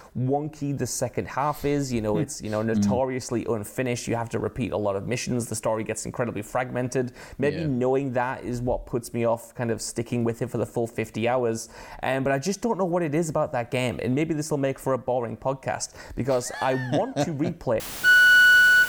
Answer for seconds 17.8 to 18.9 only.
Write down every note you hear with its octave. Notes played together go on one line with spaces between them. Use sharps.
F#6